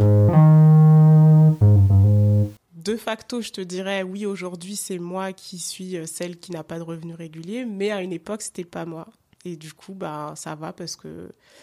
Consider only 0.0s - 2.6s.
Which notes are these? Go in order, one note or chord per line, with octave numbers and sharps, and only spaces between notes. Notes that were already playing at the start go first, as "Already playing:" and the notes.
Already playing: G#2
F3
D#3
G#2
G2
G2
G#2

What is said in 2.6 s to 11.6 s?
de facto, je te dirais oui, aujourd'hui, c'est moi qui suis euh, celle qui n'a pas de revenus réguliers, mais à une époque, c'était pas moi. Et du coup, bah ça va parce que